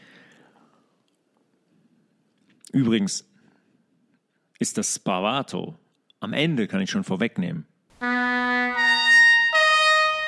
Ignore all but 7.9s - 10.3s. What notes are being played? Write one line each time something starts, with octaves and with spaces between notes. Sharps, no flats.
B3
A#5
D#5